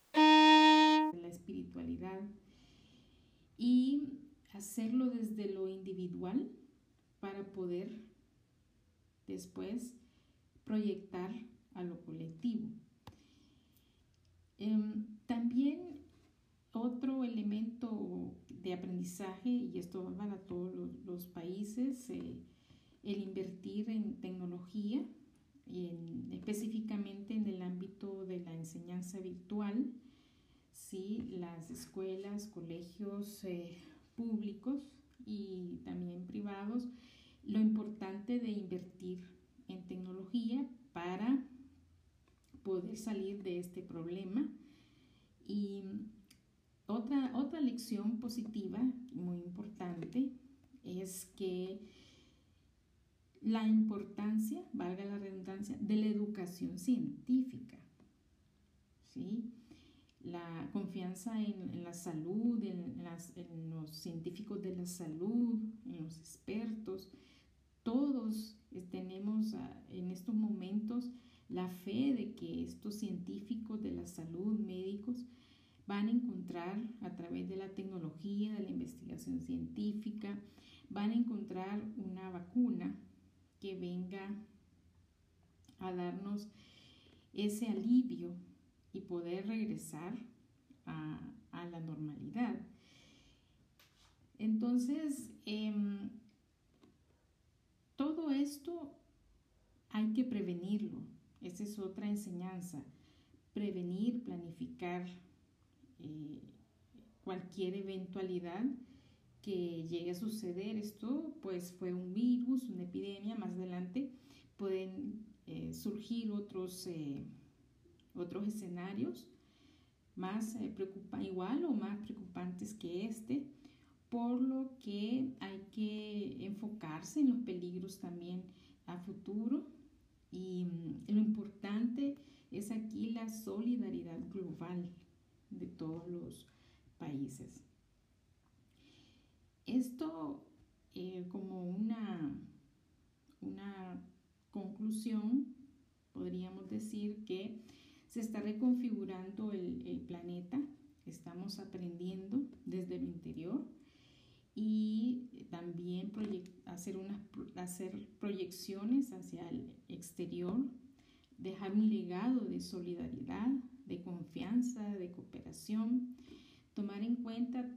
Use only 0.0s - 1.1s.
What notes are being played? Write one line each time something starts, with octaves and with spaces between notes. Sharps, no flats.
D#4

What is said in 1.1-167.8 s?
de la espiritualidad y hacerlo desde lo individual para poder después proyectar a lo colectivo. Em, también otro elemento de aprendizaje, y esto va para todos los, países, eh, el invertir en tecnología, específicamente en el ámbito de la enseñanza virtual, ¿sí? las escuelas, colegios eh, públicos y también privados, lo importante de invertir en tecnología para poder salir de este problema. Y otra, otra lección positiva, muy importante, es que la importancia, valga la redundancia, de la educación científica. ¿sí? La confianza en, la salud, en, los científicos de la salud, en los expertos, todos tenemos ah, en estos momentos la fe de que estos científicos de la salud, médicos, van a encontrar a través de la tecnología, de la investigación científica, van a encontrar una vacuna que venga a darnos ese alivio y poder regresar a, la normalidad. Entonces, em, todo esto hay que prevenirlo. Esa es otra enseñanza. Prevenir, planificar eh, cualquier eventualidad que llegue a suceder. Esto pues fue un virus, una epidemia. Más adelante pueden eh, surgir otros, eh, otros escenarios más igual o más preocupantes que este, por lo que hay que enfocarse en los peligros también a futuro y mm, lo importante es aquí la solidaridad global de todos los países. Esto eh, como una, una conclusión, podríamos decir que se está reconfigurando el, el planeta, estamos aprendiendo desde el interior y también hacer, unas, hacer proyecciones hacia el exterior, dejar un legado de solidaridad, de confianza, de cooperación, tomar en cuenta